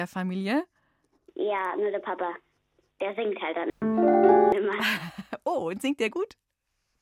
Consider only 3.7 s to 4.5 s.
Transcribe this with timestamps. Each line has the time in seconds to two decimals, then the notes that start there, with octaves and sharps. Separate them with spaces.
3.82 A3
3.97 F4 F5
4.02 D4
4.08 F#5
4.13 G4 G5
4.23 F#4
4.29 G#4 G#5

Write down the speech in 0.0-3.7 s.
der Familie. Ja, nur der Papa, der singt halt dann